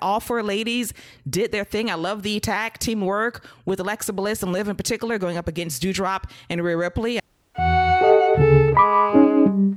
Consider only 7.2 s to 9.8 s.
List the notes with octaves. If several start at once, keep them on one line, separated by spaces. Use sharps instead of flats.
E2 F#4 F#5
G4 A4 D#5
D2 C#3 G#4 A4
G#3 B5 D6
C#4 D#4 G#4
G3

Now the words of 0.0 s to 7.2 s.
All four ladies did their thing. I love the tag team work with Alexa Bliss and Liv in particular going up against Doudrop and Rhea Ripley.